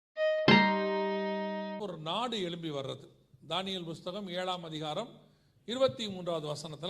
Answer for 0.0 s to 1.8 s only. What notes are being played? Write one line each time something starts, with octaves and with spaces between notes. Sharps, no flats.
D#5
G3 D#4 A#5 C6 G6